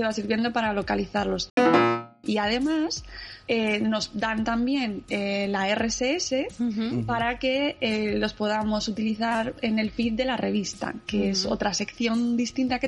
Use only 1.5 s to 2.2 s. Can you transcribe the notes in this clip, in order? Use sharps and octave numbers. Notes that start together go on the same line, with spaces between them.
B3
E3
A#2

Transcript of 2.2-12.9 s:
Y además, eh, nos dan también eh, la RSS Ujú. para que los podamos utilizar en el feed de la revista, que es otra sección distinta que